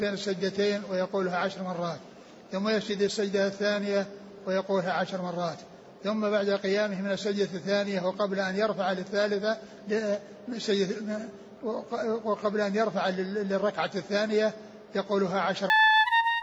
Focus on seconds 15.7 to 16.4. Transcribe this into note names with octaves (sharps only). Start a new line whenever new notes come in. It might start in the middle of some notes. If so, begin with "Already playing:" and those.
Already playing: A5
B5
A#5
A#5